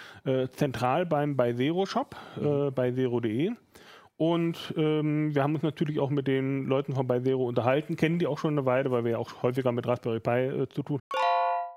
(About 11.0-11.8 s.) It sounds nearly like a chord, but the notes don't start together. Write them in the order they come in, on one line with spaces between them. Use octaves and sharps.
C#6 C5 A5 B5 F5